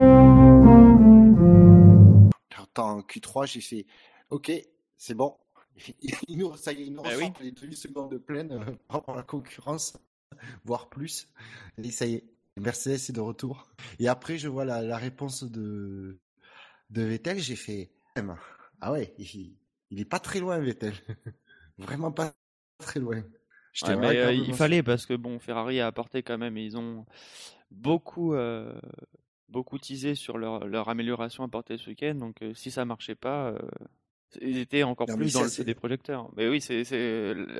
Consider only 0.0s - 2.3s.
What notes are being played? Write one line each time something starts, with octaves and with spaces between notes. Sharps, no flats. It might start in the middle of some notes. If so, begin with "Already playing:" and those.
Already playing: C2 C3 C4
A#3
A3
G#1 G2 F3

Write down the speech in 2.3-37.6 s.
leur temps en Q3, j'ai fait OK, c'est bon. Ils nous ça y est, ils nous Ben les demi secondes pleines euh, par rapport à la concurrence, voire plus. Et ça y est, Mercedes est de retour. Et après, je vois la, la réponse de de Vettel, j'ai fait ah ouais, il, il est pas très loin Vettel, vraiment pas très loin. J'étais Ouais, mais euh, il fallait parce que bon, Ferrari a apporté quand même, ils ont beaucoup, euh, beaucoup teasé sur leur, leur amélioration apportée ce week-end. Donc, euh, si ça marchait pas, euh, ils étaient encore Non, plus dans le feu des projecteurs. Mais oui, c'est, c'est